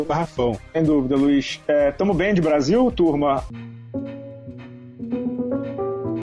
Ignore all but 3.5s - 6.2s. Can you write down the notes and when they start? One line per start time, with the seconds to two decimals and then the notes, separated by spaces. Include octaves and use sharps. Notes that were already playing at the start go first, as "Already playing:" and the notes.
Already playing: A#2
3.94 A#2 C#4
4.46 B2
4.99 B2 A#3
5.12 B3
5.25 B3
5.38 B3
5.51 A#2 C#4
5.78 G4
6.04 A#2 E4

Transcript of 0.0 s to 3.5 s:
o garrafão. Sem dúvida, Luiz. Estamos é, bem de Brasil, turma?